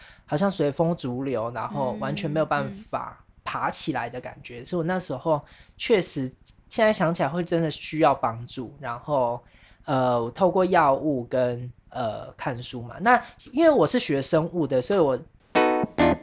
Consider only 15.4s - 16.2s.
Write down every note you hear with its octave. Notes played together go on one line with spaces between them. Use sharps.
B3 D#4 F#4 A4 B4
E2 D4 D#4 F4